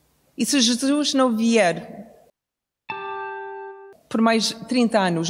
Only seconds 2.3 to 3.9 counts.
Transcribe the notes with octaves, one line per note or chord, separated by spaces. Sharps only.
G4 A5